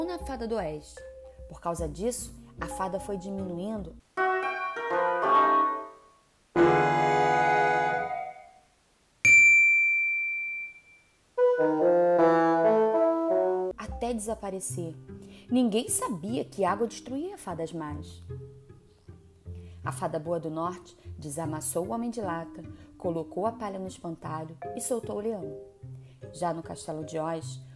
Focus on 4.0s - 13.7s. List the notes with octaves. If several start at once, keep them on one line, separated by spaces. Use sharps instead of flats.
F#4 E5
G5
A#4
F3 B4
A3 C#4 G4
D#4
E2 D3 F4 G#4 B4 D#5 F5 F#5
D7
B4
D#3
F3
E3
A3
E4
F#3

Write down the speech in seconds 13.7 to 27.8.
até desaparecer. Ninguém sabia que água destruía fadas más. A fada boa do norte desamassou o homem de lata, colocou a palha no espantalho e soltou o leão. Já no castelo de Oz,